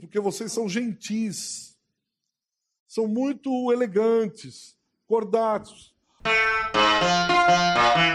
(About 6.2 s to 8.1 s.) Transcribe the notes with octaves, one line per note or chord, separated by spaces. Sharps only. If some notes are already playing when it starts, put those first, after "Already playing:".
A3
G#2
F3
F4
F3
A#2
E3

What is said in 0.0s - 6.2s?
porque vocês são gentis, são muito elegantes, cordatos,